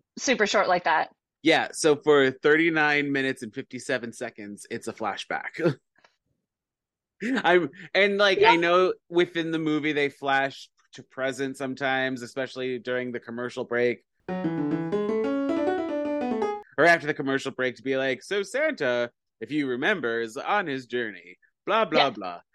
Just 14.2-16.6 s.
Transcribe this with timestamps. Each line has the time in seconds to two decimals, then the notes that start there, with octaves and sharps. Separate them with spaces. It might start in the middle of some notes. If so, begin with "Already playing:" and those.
14.28 F#3
14.44 E3
14.58 D3
14.71 E3
14.92 G#3
15.09 A3
15.24 C#4
15.49 E4
15.56 D4
15.67 F#4
15.78 E4
15.89 D4
16.05 D4
16.21 B3
16.31 A3
16.42 G#4